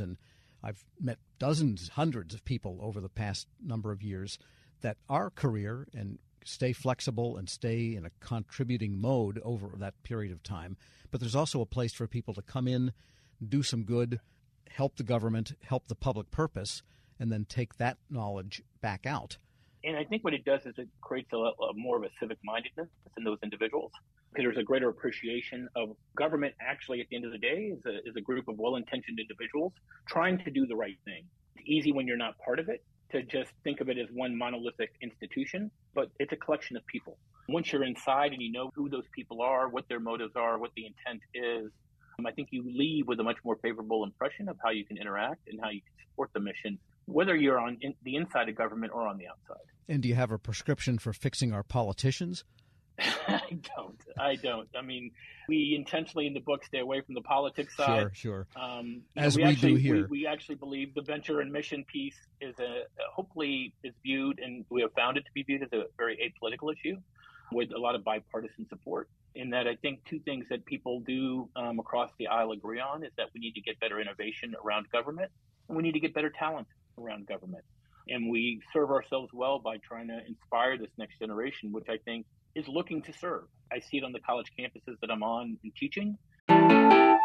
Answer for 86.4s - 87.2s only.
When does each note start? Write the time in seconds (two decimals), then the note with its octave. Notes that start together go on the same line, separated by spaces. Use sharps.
86.49 E3 G3 A5
86.70 A3 C#4
86.91 E4 G4